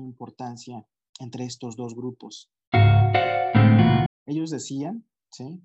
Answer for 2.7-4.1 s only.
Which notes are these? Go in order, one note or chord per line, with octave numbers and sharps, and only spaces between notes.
C#2 G#2 F#4 F5
F#4 C5 D5 F5 F#5
A2 D3 G#3 A3 C4
C#2 A#2 E3 F4 F#4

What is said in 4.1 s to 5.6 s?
Ellos decían.